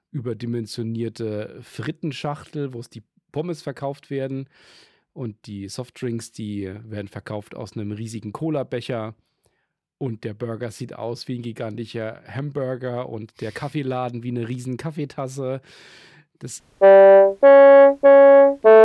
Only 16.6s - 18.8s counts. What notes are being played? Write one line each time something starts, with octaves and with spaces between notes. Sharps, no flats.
G3
C#4
C#4
A3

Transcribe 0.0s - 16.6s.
überdimensionierte Frittenschachtel, wo es die Pommes verkauft werden. Und die Softdrinks, die werden verkauft aus einem riesigen Cola-Becher. Und der Burger sieht aus wie ein gigantischer Hamburger und der Kaffeeladen wie eine riesen Kaffeetasse. Das